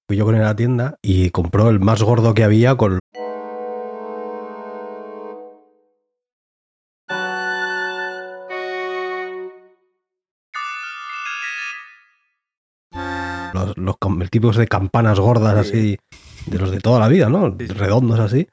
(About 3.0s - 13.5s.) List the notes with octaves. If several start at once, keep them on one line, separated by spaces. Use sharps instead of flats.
G#3 A3 D#4 B4 F#5
F#3 B4 A5 F#6
F#4 D#5 C#6
D6 D#6 F#6 A6 C7 C#7
F6
C7 E7
F6 F#6 G#6 C7 D#7 F7
G#6 A#6 B6 D#7 E7
A6 D#7
F2 F3 C#4 A5